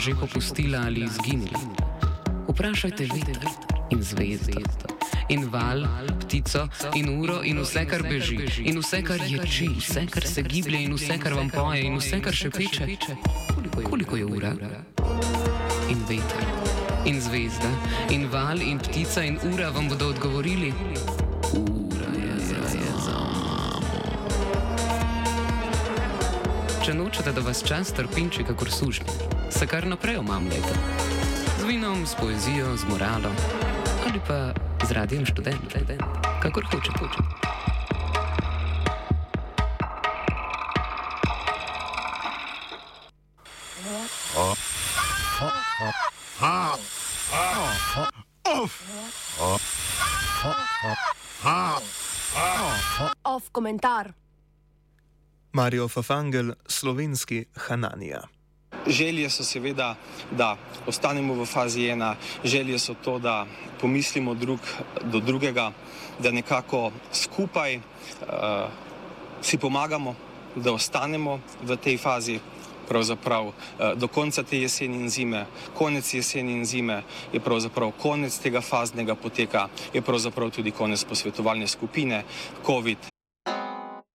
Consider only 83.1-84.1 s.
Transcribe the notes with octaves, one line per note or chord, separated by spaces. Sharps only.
F#3 G#3 B3 C4 B4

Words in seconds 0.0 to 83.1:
že popustila ali izginila, vprašajte veter in zvezdo. In val, ptico, in uro, in vse, kar beži, in vse, kar ječi, vse, kar se giblje, in vse, kar vam poje, in vse, kar še peče. Koliko je ura? In veter, in zvezda, in val, in ptica, in ura vam bodo odgovorili. Če nočete, da vas čas trpinči, kakor sužnji, se kar naprej omamljajte. Z vinom, s poezijo, z moralo ali pa z radijem študent, kakor hočete. hočete. Off komentar. Marijo Fafangel, slovenski Hananija. Želje so seveda, da ostanemo v fazi ena, želje so to, da pomislimo drug do drugega, da nekako skupaj uh, si pomagamo, da ostanemo v tej fazi. Pravzaprav do konca te jeseni in zime, konec jeseni in zime je pravzaprav konec tega faznega poteka, je pravzaprav tudi konec posvetovalne skupine. COVID